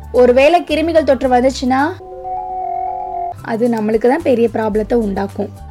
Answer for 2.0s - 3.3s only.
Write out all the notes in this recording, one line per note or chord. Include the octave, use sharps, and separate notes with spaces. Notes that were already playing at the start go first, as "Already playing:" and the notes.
Already playing: F#4 C5 F#5
C5
F#5
C5
G#5
F#4 F#5
F5
F#4
F#5
C5 G#5
G#5
F#4
F5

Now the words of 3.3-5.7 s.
அது நம்மளுக்கு தான் பெரிய ப்ராப்ளத்தை உண்டாக்கும்.